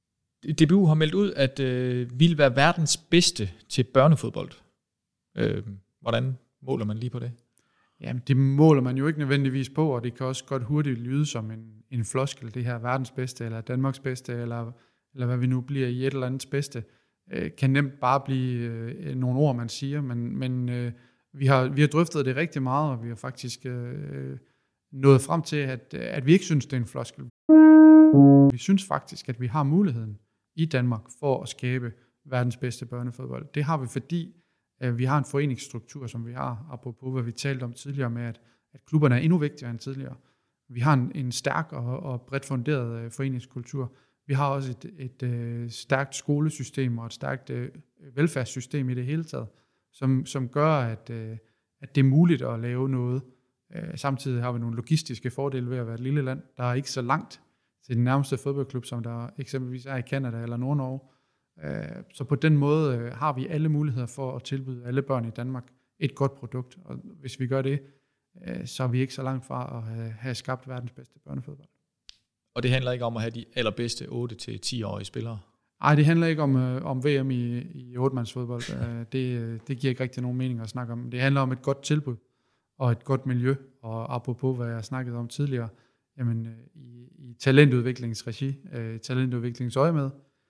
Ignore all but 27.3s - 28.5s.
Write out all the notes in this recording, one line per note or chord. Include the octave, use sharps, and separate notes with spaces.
D#4
C#3